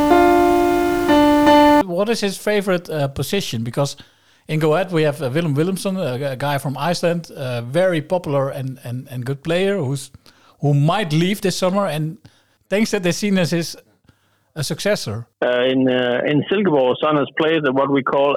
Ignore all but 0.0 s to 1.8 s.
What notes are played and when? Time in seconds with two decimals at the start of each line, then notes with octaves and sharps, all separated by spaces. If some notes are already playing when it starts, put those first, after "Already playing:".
Already playing: D4
0.10 F4
1.09 D4
1.46 D4